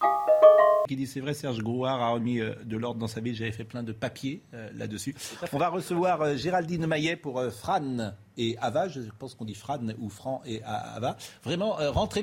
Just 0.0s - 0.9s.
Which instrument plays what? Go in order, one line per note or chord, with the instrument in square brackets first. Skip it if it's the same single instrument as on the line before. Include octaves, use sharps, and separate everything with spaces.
[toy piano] G4 F5 G#5 D6 D#6
B4 D#5
G#4 A4 D#5 C#6 D6
E5 F5 C6 C#6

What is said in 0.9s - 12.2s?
qui dit c'est vrai, Serge Grouard a remis euh, de l'ordre dans sa ville. J'avais fait plein de papiers euh, là-dessus. On va recevoir euh, Géraldine Maillet pour euh, Fran et Ava. Je pense qu'on dit Fran ou Fran et Ava. Vraiment, rentrez